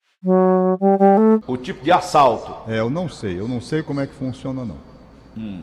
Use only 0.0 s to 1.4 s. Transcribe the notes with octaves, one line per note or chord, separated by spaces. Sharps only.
F#3
G3
G3
A3